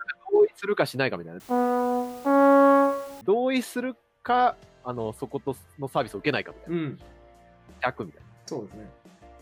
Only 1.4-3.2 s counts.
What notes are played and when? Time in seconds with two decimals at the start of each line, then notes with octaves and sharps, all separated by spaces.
1.50 B3
2.26 C#4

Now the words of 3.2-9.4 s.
同意するか、あの、そことのサービスを受けないかみたいな。うん。逆みたいそうですね。